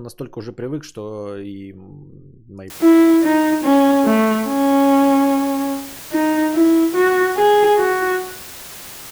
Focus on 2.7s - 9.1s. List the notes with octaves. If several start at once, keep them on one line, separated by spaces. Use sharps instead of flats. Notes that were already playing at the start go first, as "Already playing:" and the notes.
E4
D#4
C#4
A3
C#4
D#4
E4
F#4
G#4
F#4